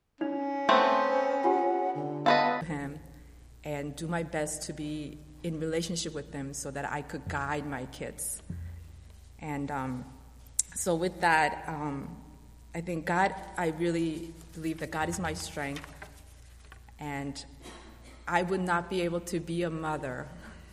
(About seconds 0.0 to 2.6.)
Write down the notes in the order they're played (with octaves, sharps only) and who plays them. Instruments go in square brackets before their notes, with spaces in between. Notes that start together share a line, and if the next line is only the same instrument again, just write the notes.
[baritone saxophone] C#4 [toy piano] D#4
[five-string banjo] A3 B3 C4 [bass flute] C5
[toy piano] F4 G4 [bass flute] F#5
[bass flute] D3
[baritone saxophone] B3 [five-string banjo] A4 B4 D#5 [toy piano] F5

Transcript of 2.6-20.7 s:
Him and do my best to be in relationship with them so that I could guide my kids. And um, so, with that, um, I think God, I really believe that God is my strength, and I would not be able to be a mother